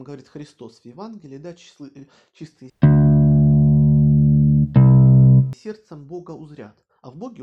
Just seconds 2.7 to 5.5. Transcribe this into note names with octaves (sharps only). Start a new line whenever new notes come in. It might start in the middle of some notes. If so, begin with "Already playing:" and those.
D2
C2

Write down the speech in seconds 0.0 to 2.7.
говорит Христос в Евангелии, да, чистые